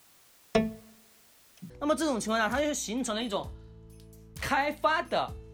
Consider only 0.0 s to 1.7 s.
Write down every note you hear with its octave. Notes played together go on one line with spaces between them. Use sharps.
A3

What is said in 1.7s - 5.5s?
那么这种情况下，它就形成了一种。开发的